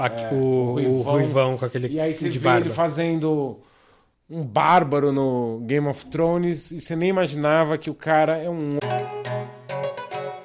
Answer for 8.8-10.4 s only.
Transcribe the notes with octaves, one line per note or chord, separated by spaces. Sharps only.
B2 G#3 G#4
F#4
G#4
B2 G#3
C#3 F#3 C#5
C#5
B4
C#3 F#3 F#4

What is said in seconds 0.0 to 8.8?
Aqui, É, o, o Ruivão com aquele E aí você de vê barba. ele fazendo um bárbaro no Game of Thrones e você nem imaginava que o cara é um